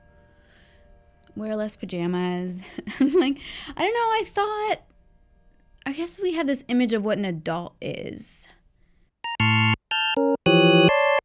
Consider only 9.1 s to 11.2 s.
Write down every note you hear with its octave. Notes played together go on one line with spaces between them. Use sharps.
A#5
A2 A5 C6 C#6 F6
A5 F6 G6
C#4 A#4
E3 F3 G4 C#5 D#6 F#6
C#5 D5 A5 C6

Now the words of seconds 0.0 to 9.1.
Wear less pajamas. like I don't know. I thought I guess we have this image of what an adult is